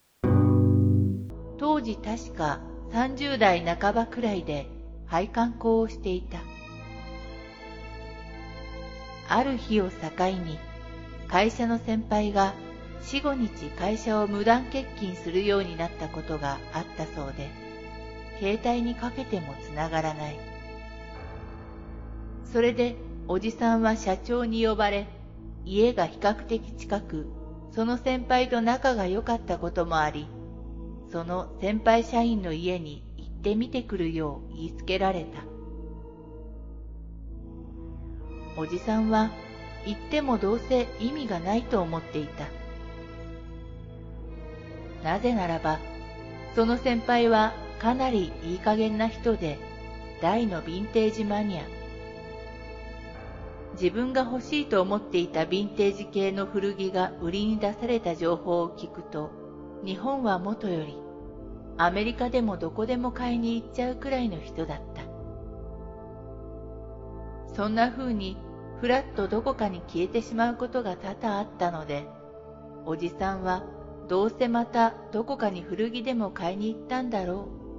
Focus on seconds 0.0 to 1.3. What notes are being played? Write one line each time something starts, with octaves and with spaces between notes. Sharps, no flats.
G2 B2